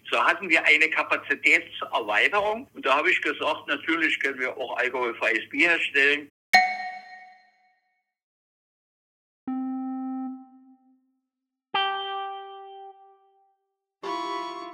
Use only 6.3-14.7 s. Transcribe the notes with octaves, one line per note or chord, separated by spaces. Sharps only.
F#5 A#6 C#7
C4
G4
E4 F4 G4 B5 C#6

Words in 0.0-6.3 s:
So hatten wir eine Kapazitätserweiterung. Und da habe ich gesagt, natürlich können wir auch alkoholfreies Bier herstellen.